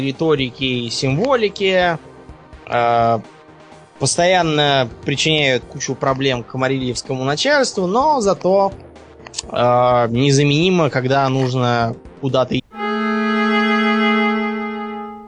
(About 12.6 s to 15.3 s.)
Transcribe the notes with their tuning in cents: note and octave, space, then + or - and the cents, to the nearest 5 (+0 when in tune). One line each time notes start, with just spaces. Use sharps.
A3 +0 G#4 +0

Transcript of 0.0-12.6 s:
риторике и символике, э, постоянно причиняют кучу проблем Камарильевскому начальству, но зато э, незаменимо, когда нужно куда-то